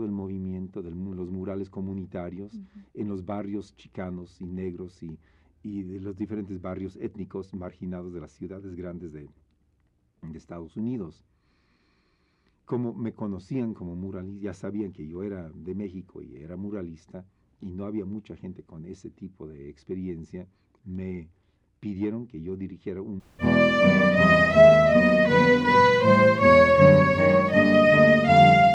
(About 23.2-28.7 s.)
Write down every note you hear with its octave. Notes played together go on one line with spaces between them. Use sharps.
E2 B2 G#3 B3 D5
F#2 D#3 G3 B3
E2 C3 E3 G3 D#5
D#2 D#3 G#3 E5
D#2 D#3 F#3 B3 D#5
F2 D3 G3 B3 B4
B2 G3 B3 B4
A2 E3 G3 C5
E2 B2 G#3 C#5
F#2 D3 G3 B3 C#5
F#2 D#3 G#3
F#2 D3 G3 A#3 D#5
D2 D3 G3 A#3
F2 D3 G3 F5